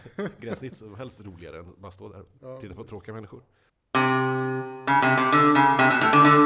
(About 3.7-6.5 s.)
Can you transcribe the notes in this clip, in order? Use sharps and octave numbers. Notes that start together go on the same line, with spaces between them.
C3
C#3
C3
C3
D3
C#3
C3
B2
A2
D3
D3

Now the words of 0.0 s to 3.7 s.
gränssnitt som helst roligare än att bara stå där och ja, titta på tråkiga människor.